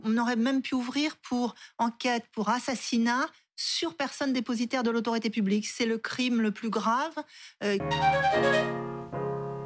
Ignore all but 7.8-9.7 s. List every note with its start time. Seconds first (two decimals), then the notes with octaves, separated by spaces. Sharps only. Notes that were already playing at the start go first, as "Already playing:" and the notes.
Already playing: D#2 C#3 G#3 C#4
7.91 A#5
8.01 G5
8.12 C#5
8.22 G5
8.31 C#3 F3 A#3 F4 G#4 D#5
8.43 C#5
8.53 D#5
9.12 C#3 F3 G#3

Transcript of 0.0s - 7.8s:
on, aurait même pu ouvrir pour enquête, pour assassinat sur personne dépositaire de l'autorité publique. C'est le crime le plus grave euh,